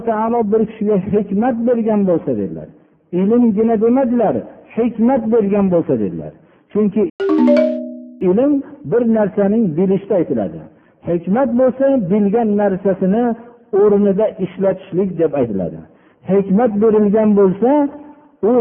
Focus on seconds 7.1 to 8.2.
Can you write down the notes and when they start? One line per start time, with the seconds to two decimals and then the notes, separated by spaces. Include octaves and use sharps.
7.20 G4
7.29 D#4
7.38 B3
7.47 D5
7.57 D#5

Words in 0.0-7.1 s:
taolo bir kishiga hikmat bergan bo'lsa dedilar ilmgina demadilar hikmat bergan bo'lsa dedilar chunki